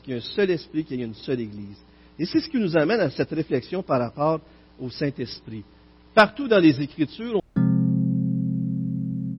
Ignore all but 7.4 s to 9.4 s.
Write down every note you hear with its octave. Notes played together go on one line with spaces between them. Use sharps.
C3 F3 G#3 C4